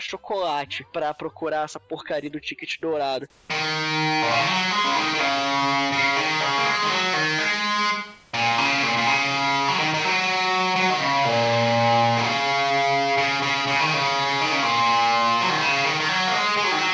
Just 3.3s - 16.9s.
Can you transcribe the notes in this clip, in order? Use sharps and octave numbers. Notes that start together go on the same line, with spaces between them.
D#3
A#2
C#3
D#3
F#3
G#3
C#3
D#3
D#3
C#3
C#3
D#3
C#3
A#3
G#3
D#3
F#3
D#3
G#3
A#2
C#3
A#2
A#2
C#3
F#3
D#3
D#3
F#3
F#3
D#3
C#3
A#2
D#3
C#3
C#3
C#3
C#3
D#3
C#3
D#3
C#3
A#2
F#3
D#3
C#3
D#3
D#3
F#3
A#3
G#3
G#3
F#3
D#3
F#3